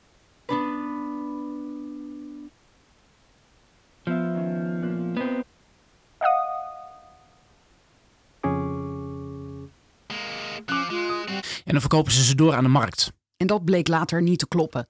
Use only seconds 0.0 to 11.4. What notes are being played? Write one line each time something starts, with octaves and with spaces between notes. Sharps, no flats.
B3 D4 B4
F3 B3 B4 E5
D#3 C#4
A#2 F4 F#6
B3 C4 B4 D#5 A#5
D#5 F5 F#5 D#6
F2 C#3 C#4 G#4 C#6 D6
G#3 A#3
F3 C#4 D6 F#6
G#3 F4
D#6
G3 C4 F#4